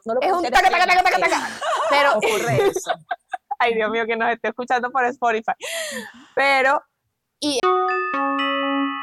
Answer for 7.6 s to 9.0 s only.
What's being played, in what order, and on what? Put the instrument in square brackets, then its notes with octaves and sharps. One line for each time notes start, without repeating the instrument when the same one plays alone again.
[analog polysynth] F#4 [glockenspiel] D#6
[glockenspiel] A6 E7
[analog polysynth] C#4 [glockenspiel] C#6
[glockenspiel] E6 B6 D#7 F#7
G#5